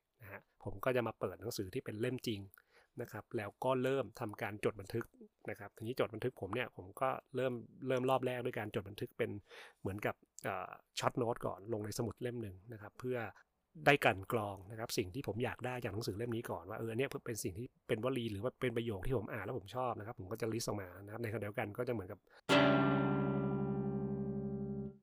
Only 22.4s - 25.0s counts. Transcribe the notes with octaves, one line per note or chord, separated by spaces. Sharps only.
C#2 G3 C#4 D4 D5 E5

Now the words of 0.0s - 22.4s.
นะฮะผมก็จะมาเปิดหนังสือที่เป็นเล่มจริงนะครับแล้วก็เริ่มทำการจดบันทึกนะครับทีนี้จดบันทึกผมเนี่ยผมก็เริ่มเริ่มรอบแรกด้วยการจดบันทึกเป็นเหมือนกับ short note ก่อนลงในสมุดเล่มหนึ่งนะครับเพื่อ ได้กลั่นกรองนะครับสิ่งที่ผมอยากได้จากหนังสือเล่มนี้ก่อนว่าเออเนี่ยเป็นสิ่งที่เป็นวลีหรือว่าเป็นประโยคที่ผมอ่านแล้วผมชอบนะครับผมก็จะ list ออกมานะครับในขณะเดียวกันก็จะเหมือนกับ